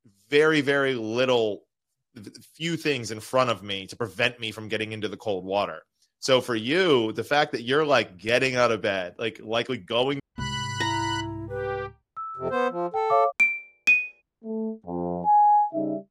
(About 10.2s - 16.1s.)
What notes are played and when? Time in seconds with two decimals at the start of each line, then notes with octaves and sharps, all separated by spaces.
10.38 C2 G#2 B5 F#6
10.80 E4 A#5
11.49 G4 B4
12.17 E6
12.37 F2 C3
12.51 B3 C5
12.70 F3
12.94 A4 G5
13.10 C#5 F5 D6
13.40 D7
13.87 D#7
14.44 A3
14.85 F2
15.25 G#5
15.73 C#3 G3 D#4 E5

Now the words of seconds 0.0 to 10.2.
very, very little, few things in front of me to prevent me from getting into the cold water. So for you, the fact that you're like getting out of bed, like likely going